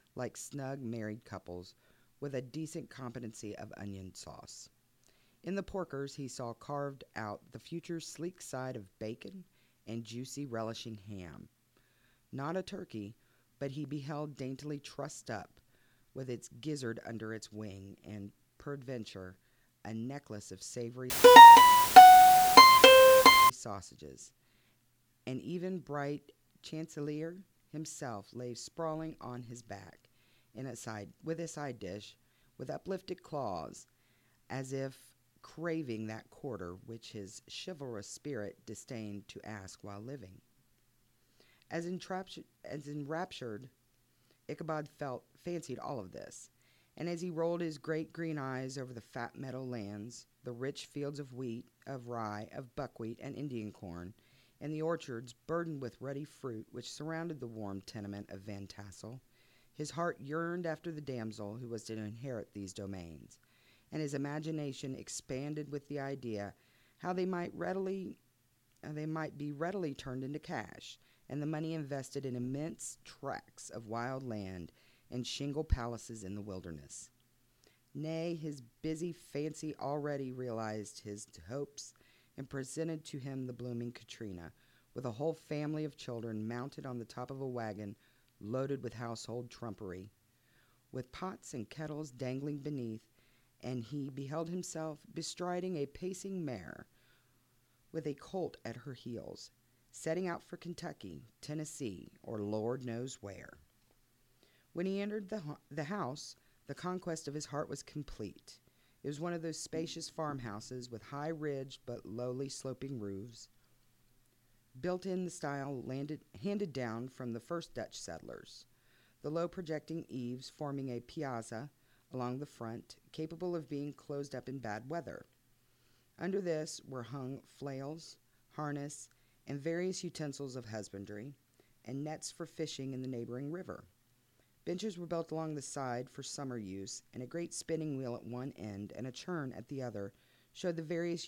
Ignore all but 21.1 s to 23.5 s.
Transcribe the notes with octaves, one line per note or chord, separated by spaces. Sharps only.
B4
A#5
B5
F#5
C6
C5
C6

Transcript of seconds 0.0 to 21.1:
like snug married couples with a decent competency of onion sauce. In the porkers, he saw carved out the future sleek side of bacon and juicy, relishing ham. Not a turkey, but he beheld daintily trussed up, with its gizzard under its wing, and peradventure a necklace of savory